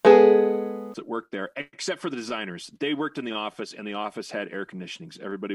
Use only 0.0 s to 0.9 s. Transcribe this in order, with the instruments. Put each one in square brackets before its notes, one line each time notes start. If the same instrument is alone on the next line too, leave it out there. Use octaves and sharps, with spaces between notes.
[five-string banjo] G#3 B3 G#4 A4